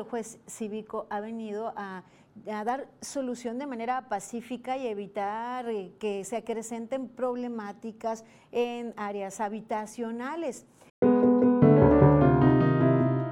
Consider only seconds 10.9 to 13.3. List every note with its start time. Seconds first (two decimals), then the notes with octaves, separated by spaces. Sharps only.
11.02 G#3 B3
11.23 B3
11.42 B3
11.62 D3 A3
11.77 C#4
11.82 D2
11.91 D4
12.02 D2
12.21 C3 F4
12.41 C3 D#4
12.60 D#3 D#4
12.80 C3 E4
13.00 C3